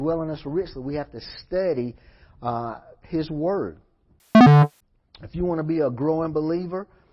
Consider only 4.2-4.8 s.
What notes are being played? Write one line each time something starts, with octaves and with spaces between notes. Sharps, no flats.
A3
B3
D3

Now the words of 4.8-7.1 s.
If you want to be a growing believer,